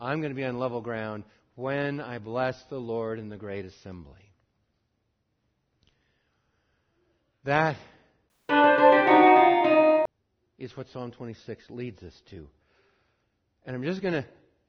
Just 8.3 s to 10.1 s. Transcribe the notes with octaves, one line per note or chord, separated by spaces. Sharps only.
D4 B4
C5
D4 C5
G4
D#4 F#4
F4
D#4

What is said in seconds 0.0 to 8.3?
I'm going to be on level ground when I bless the Lord in the great assembly. That